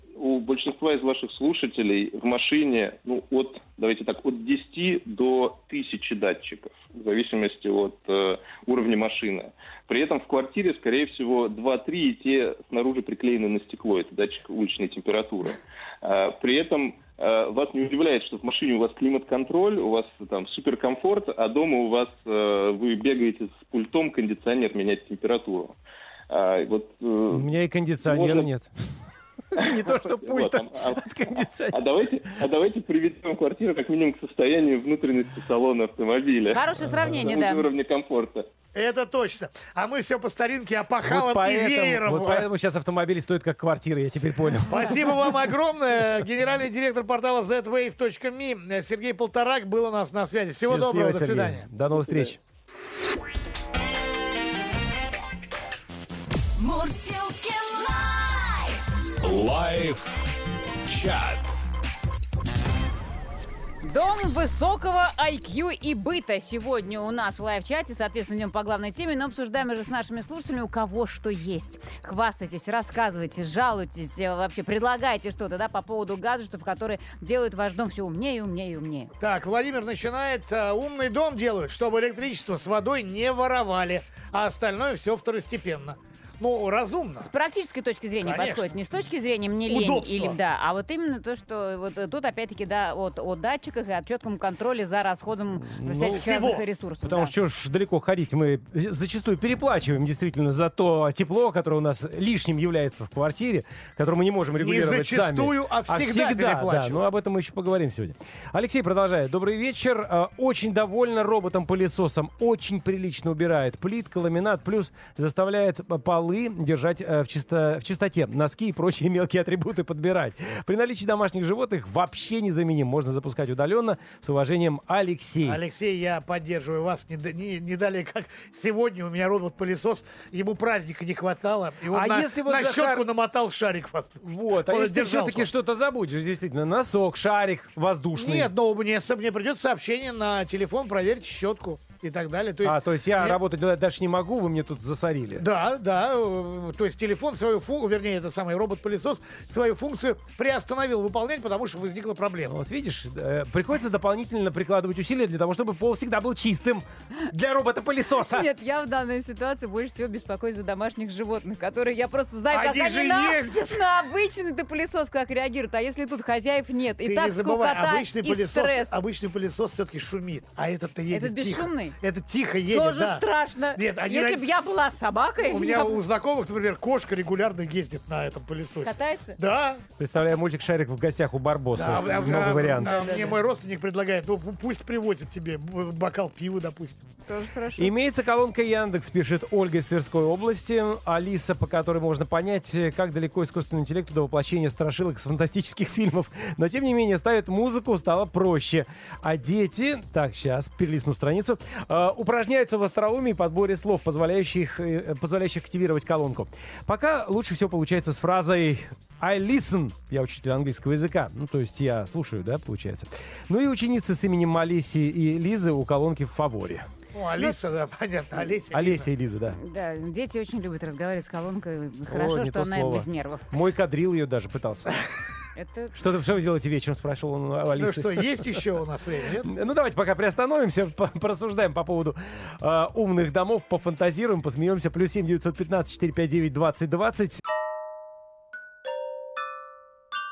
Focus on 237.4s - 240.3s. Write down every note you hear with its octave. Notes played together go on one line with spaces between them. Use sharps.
D#5 A5 B5 D6 E6
F#6
C5 D5 A#5
D6 E6 F#6 A6 D#7
D6 F#6 G6 F7 G7